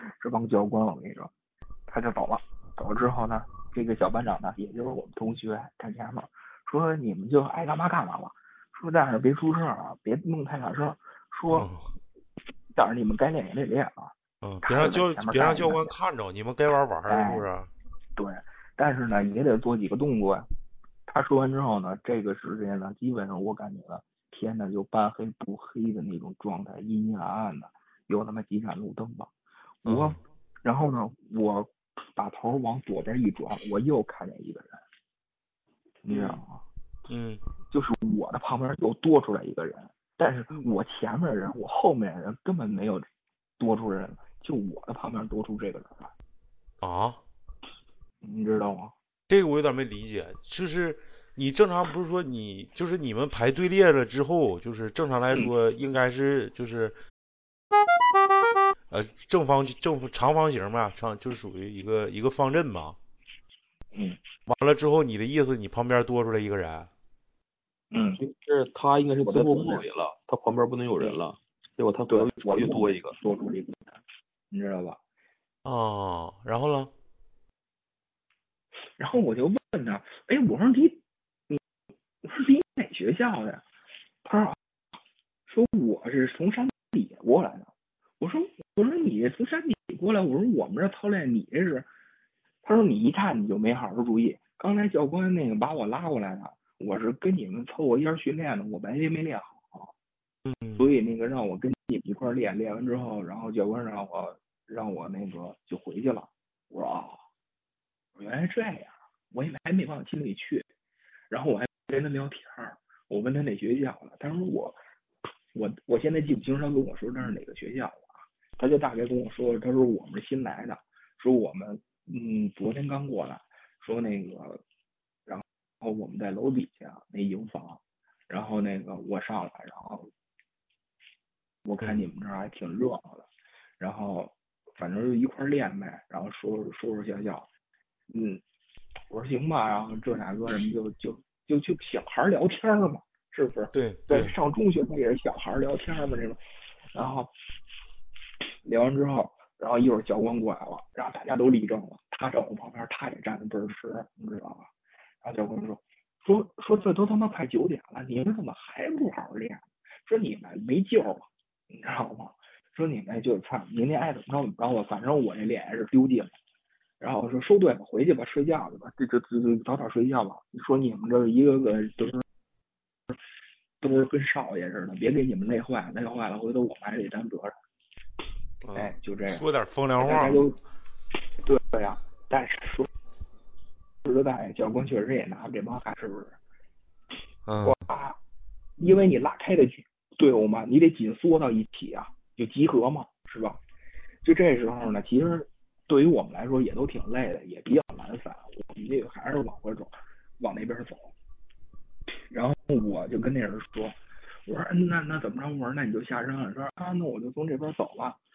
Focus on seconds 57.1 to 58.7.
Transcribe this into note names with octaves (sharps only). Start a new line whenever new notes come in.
G#4
F5
B5
G4
G4
A#4
G4